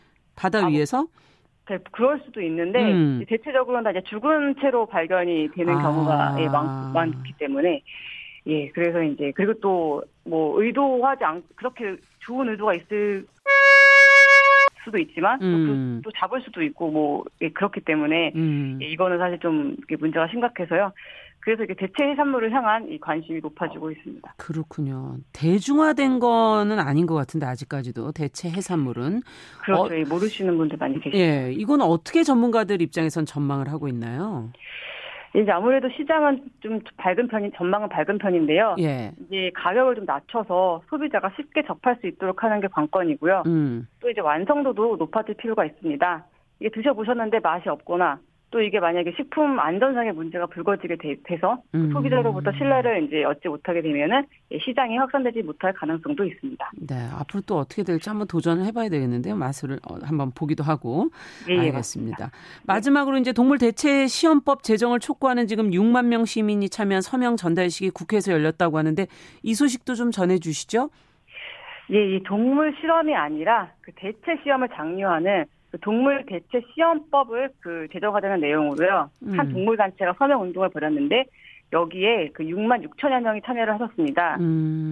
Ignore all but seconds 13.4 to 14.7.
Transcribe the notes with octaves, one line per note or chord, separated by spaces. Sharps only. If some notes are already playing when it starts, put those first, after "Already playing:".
C#5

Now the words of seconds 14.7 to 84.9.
수도 있지만 음. 또, 또, 잡을 수도 있고 뭐 예, 그렇기 때문에 음. 예, 이거는 사실 좀 문제가 심각해서요. 그래서 이렇게 대체 해산물을 향한 이 관심이 높아지고 있습니다. 그렇군요. 대중화된 거는 아닌 것 같은데 아직까지도 대체 해산물은 그렇죠. 어, 예, 모르시는 분들 많이 계시죠. 예, 이건 어떻게 전문가들 입장에선 전망을 하고 있나요? 이제 아무래도 시장은 좀 밝은 편인 전망은 밝은 편인데요. 예. 이제 가격을 좀 낮춰서 소비자가 쉽게 접할 수 있도록 하는 게 관건이고요. 음. 또 이제 완성도도 높아질 필요가 있습니다. 이게 드셔보셨는데 맛이 없거나 또 이게 만약에 식품 안전상의 문제가 불거지게 돼, 서 음. 소비자로부터 신뢰를 이제 얻지 못하게 되면은 시장이 확산되지 못할 가능성도 있습니다. 네, 앞으로 또 어떻게 될지 한번 도전을 해봐야 되겠는데요. 맛을 어, 한번 보기도 하고 예, 예 알겠습니다. 네. 마지막으로 이제 동물 대체 시험법 제정을 촉구하는 지금 6만 명 시민이 참여한 서명 전달식이 국회에서 열렸다고 하는데 이 소식도 좀 전해주시죠. 예, 이 동물 실험이 아니라 그 대체 시험을 장려하는 그 동물 대체 시험법을 그 제정하자는 내용으로요. 음. 한 동물 단체가 서명 운동을 벌였는데 여기에 그 6만 6천여 명이 참여를 하셨습니다. 음.